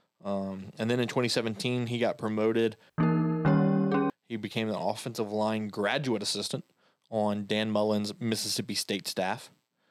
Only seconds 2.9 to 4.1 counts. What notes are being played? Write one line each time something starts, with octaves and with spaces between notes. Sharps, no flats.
E3 A#3 D#4 A#4
D#3 G3 C#4 G4 C#5
C#4 G#4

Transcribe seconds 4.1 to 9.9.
He became an offensive line graduate assistant on Dan Mullen's Mississippi State staff.